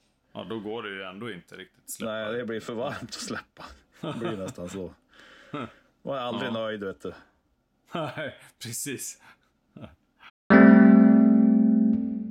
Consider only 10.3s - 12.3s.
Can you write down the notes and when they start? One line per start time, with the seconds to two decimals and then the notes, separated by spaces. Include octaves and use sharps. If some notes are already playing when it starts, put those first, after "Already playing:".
10.50 G3 A3 C4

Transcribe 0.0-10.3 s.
Ja, då går det ju ändå inte riktigt släppa. Nej, det blir för varmt att släppa. Det blir nästan så. Man är aldrig Ja. nöjd vet du. Nej, precis.